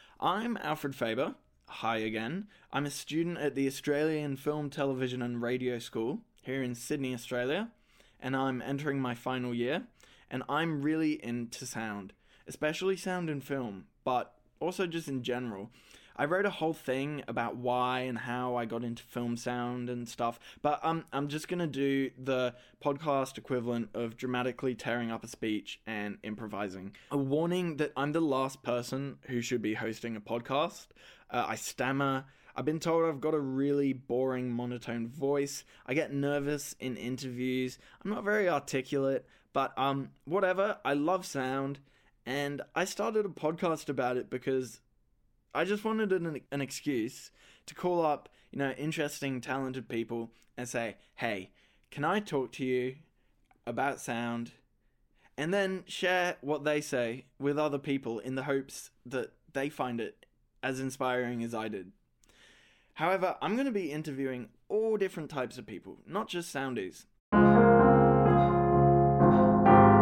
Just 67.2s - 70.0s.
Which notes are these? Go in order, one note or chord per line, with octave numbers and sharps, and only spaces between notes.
C#2 C#3 F3 G#3
A#3
C#2 C#3 F3 C4
C#2 C#3 F3 G#4
F4
C#2 C#3 F3
G#1 G#2 F3
G#1 G#2 F3 G4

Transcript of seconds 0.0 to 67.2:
I'm Alfred Faber. Hi again. I'm a student at the Australian Film, Television and Radio School here in Sydney, Australia, and I'm entering my final year. And I'm really into sound, especially sound in film, but also just in general. I wrote a whole thing about why and how I got into film sound and stuff, but um, I'm just gonna do the podcast equivalent of dramatically tearing up a speech and improvising. A warning that I'm the last person who should be hosting a podcast. Uh, I stammer. I've been told I've got a really boring monotone voice. I get nervous in interviews. I'm not very articulate, but um, whatever. I love sound, and I started a podcast about it because I just wanted an, an excuse to call up, you know, interesting, talented people and say, hey, can I talk to you about sound? And then share what they say with other people in the hopes that they find it as inspiring as I did. However, I'm going to be interviewing all different types of people, not just soundies.